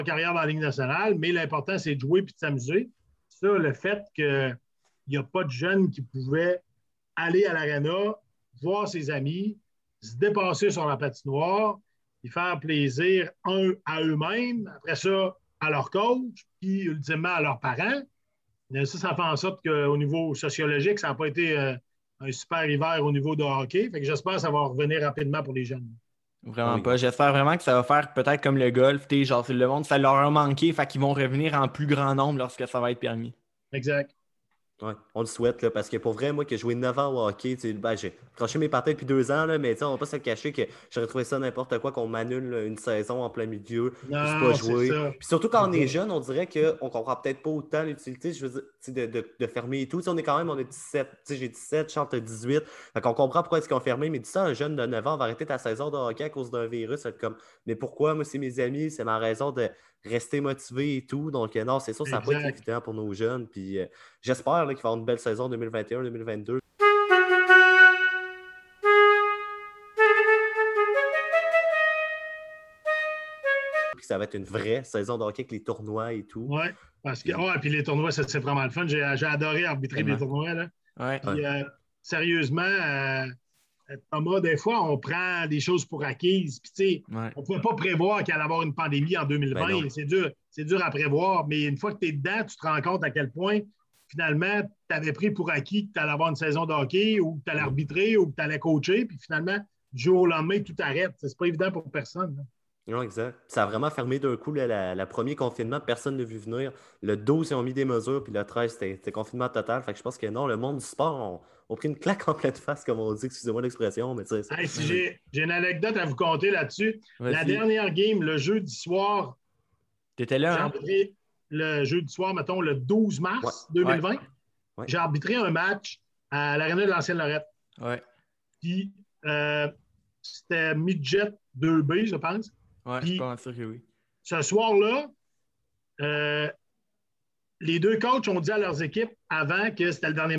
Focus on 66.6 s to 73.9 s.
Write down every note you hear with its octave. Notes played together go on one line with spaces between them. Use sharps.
G#4
F#4
F#4
F#4
G#4
A4
G#4
A4
A4
A4
G#4
C#5
D#5
E5
E5
D#5
D#5
C#5
D#5